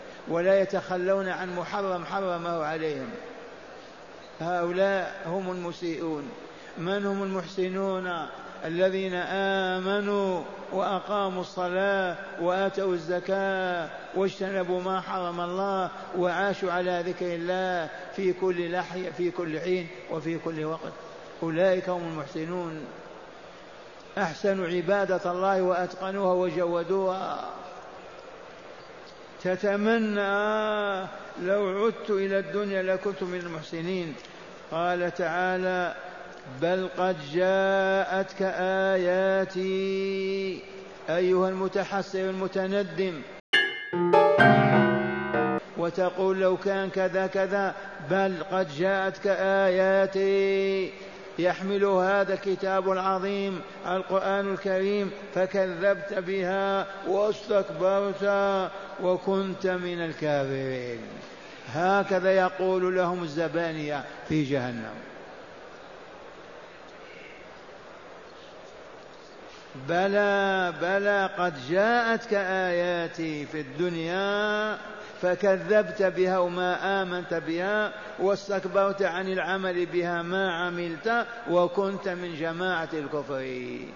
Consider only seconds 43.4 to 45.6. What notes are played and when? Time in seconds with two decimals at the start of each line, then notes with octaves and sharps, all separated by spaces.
43.53 G#6 A6 C7 F7 F#7
43.93 F3
44.13 G#4 A4 D5 G#5
44.38 D2 C3 G#3 G4 F5 G6
44.73 C#2 F#4
45.34 C2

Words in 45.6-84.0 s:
وتقول لو كان كذا كذا بل قد جاءتك آياتي. يحمل هذا الكتاب العظيم القرآن الكريم فكذبت بها واستكبرت وكنت من الكافرين. هكذا يقول لهم الزبانية في جهنم. بلى بلى قد جاءتك آياتي في الدنيا فكذبت بها وما آمنت بها واستكبرت عن العمل بها ما عملت وكنت من جماعة الكفر